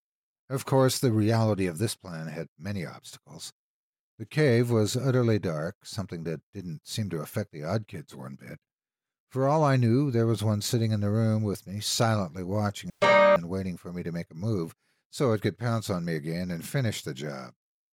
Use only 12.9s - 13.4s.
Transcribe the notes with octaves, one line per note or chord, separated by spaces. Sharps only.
G3 A#3 D#4